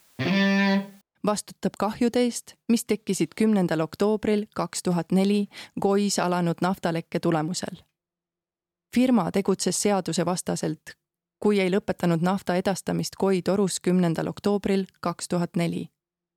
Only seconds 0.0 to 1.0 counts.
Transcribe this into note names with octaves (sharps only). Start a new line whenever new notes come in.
C3
F3
G3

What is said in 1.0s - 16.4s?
vastutab kahjude eest, mis tekkisid kümnendal oktoobril kaks tuhat neli Gois alanud naftalekke tulemusel. Firma tegutses seadusevastaselt, kui ei lõpetanud nafta edastamist Goi torus kümnendal oktoobril kaks tuhat neli.